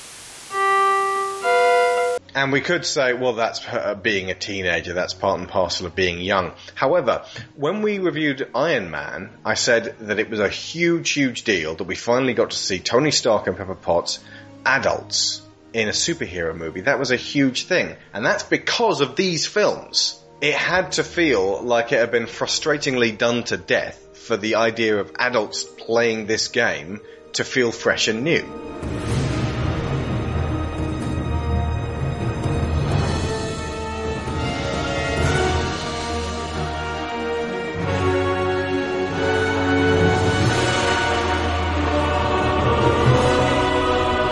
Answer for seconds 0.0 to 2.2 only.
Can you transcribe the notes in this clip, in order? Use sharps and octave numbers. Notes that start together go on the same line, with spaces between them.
G4
B4 F5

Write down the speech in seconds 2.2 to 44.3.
And we could say, well, that's her uh, being a teenager. That's part and parcel of being young. However, when we reviewed Iron Man, I said that it was a huge, huge deal that we finally got to see Tony Stark and Pepper Potts adults in a superhero movie. That was a huge thing. And that's because of these films. It had to feel like it had been frustratingly done to death for the idea of adults playing this game to feel fresh and new.